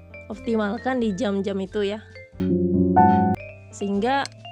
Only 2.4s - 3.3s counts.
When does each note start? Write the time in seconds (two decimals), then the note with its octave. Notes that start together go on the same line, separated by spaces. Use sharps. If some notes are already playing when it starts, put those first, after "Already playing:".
Already playing: F#2
2.49 F3
2.74 F#2
2.96 G#2 F#5 A5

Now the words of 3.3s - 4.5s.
Sehingga